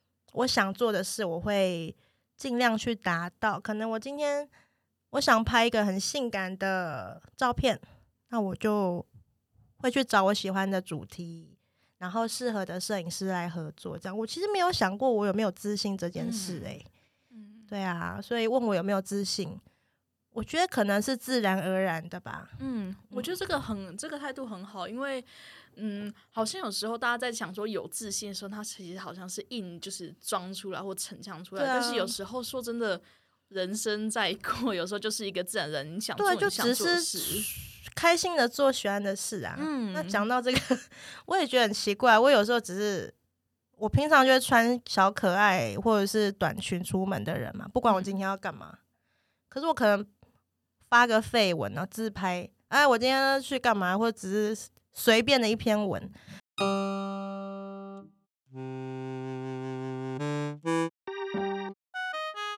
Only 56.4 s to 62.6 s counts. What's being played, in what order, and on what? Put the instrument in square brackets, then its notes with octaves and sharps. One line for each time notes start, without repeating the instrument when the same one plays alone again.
[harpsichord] G3 D#6
[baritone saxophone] C3
D3
E3
[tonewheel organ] G4 A#5
[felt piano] G3 G5
[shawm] F#5
D#5
G#4